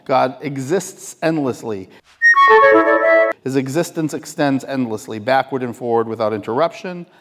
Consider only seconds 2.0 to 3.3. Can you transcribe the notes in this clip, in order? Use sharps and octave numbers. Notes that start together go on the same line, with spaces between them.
A#6
C#6
A4
C#5
E4
D5
E5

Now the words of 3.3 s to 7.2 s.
His existence extends endlessly, backward and forward, without interruption,